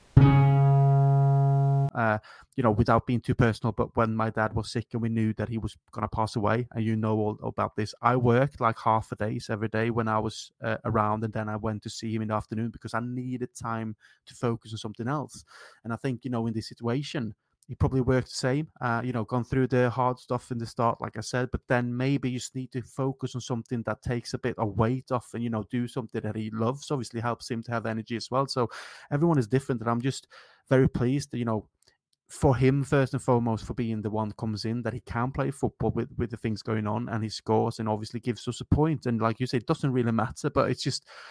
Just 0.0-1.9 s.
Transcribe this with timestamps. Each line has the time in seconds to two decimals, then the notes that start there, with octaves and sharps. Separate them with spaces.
0.17 C#3 C#4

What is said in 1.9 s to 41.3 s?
Uh, you know, without being too personal, but when my dad was sick and we knew that he was going to pass away, and you know all about this, I worked like half a days every day when I was uh, around, and then I went to see him in the afternoon because I needed time to focus on something else. And I think you know, in this situation, he probably worked the same. Uh, you know, gone through the hard stuff in the start, like I said, but then maybe you just need to focus on something that takes a bit of weight off, and you know, do something that he loves. Obviously, helps him to have energy as well. So everyone is different, and I'm just very pleased. That, you know, for him first and foremost for being the one comes in that he can play football with with the things going on and he scores and obviously gives us a point. And like you said it doesn't really matter but it's just